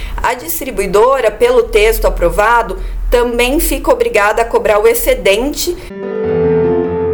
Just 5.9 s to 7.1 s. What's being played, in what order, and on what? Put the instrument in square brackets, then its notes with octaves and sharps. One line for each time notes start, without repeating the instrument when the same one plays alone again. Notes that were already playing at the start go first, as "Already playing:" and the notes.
Already playing: [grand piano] G3
[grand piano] B3 [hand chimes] A4
[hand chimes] B4
[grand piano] E2
[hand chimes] A4
[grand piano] C3
F3
[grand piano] F2 [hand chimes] A4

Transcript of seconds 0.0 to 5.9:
A distribuidora, pelo texto aprovado, também fica obrigada a cobrar o excedente